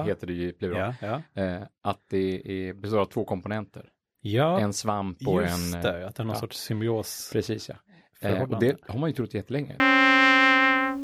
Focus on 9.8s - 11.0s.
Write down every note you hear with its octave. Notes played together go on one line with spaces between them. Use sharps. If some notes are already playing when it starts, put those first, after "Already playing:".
Already playing: C4 C#4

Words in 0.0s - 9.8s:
heter det ju i plural, Ja, ja. eh, att det är, består av två komponenter. Ja En svamp och just en... det, eh, att det är någon ja. sorts symbios. Precis ja. Eh, och det har man ju trott jättelänge.